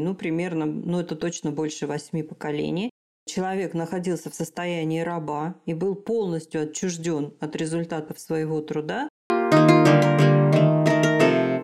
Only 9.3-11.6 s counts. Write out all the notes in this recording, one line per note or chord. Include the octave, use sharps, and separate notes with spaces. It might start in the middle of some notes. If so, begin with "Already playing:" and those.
Already playing: A#3 F4 G4
D#3 A#3 D#4
F4
D3 G3 A#3 G4
A#4
D3 G3 A#3
D#3 A3
D#3 A3 A#4
A#4
C3 F3 A3 A4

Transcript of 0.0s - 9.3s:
Ну, примерно, ну это точно больше восьми поколений. Человек находился в состоянии раба и был полностью отчужден от результатов своего труда,